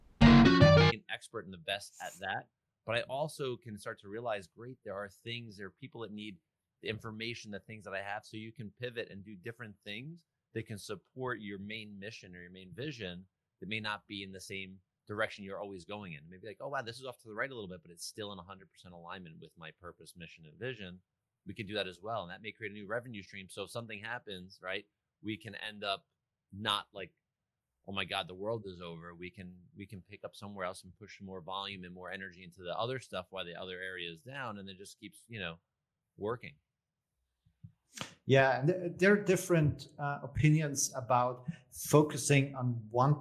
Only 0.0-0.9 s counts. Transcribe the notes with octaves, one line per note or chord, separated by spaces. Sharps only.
F#1 D3 A#3 E4
F3 C#4 F#4
F#2 D#3 D5
A#4 G#5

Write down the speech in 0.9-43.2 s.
an expert and the best at that. But I also can start to realize, great, there are things, there are people that need the information, the things that I have, so you can pivot and do different things that can support your main mission or your main vision that may not be in the same direction you're always going in. Maybe like, oh wow, this is off to the right a little bit, but it's still in 100% alignment with my purpose, mission, and vision. We can do that as well, and that may create a new revenue stream. So if something happens, right, we can end up not like, oh my god, the world is over. We can we can pick up somewhere else and push more volume and more energy into the other stuff while the other area is down, and it just keeps you know working. Yeah, and there are different uh, opinions about focusing on one